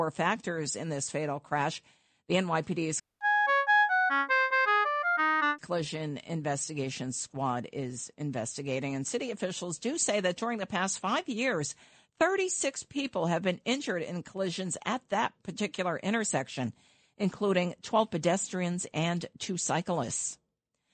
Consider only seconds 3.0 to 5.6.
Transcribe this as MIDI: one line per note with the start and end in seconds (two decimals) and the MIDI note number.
3.23 3.47 80
3.47 3.61 73
3.68 3.84 80
3.90 4.06 78
4.10 4.22 61
4.30 4.45 72
4.52 4.65 72
4.66 4.81 68
4.85 5.00 74
5.04 5.16 77
5.18 5.39 63
5.41 5.51 62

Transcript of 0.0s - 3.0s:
were factors in this fatal crash. The NYPD's